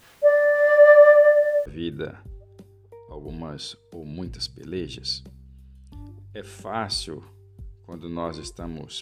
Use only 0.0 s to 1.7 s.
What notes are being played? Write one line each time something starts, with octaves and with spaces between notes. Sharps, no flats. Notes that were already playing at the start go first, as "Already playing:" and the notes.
D5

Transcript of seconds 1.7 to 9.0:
vida algumas ou muitas pelejas? É fácil quando nós estamos